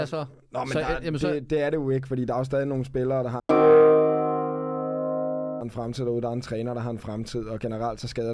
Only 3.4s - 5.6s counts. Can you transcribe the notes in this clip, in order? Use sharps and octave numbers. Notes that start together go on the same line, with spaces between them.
D#3 C4 F#4 D6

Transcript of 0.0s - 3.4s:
hvad så? Nå, men Så, der, jamen, så- så... Det, det er det jo ikke, fordi der er jo stadig nogle spillere, der har